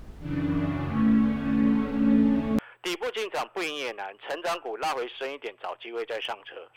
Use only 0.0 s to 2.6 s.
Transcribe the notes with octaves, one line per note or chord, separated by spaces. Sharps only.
F#2 C#3 E3 D4
E2 D3 A3 C#4